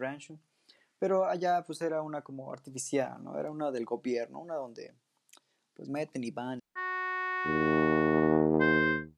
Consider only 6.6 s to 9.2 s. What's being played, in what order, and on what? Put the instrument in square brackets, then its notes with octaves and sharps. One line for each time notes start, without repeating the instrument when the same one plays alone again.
[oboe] F#4
[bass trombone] D#2
[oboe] C5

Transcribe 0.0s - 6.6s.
rancho, pero allá pues era una como artificial, ¿no? Era una del gobierno, una donde pues meten y van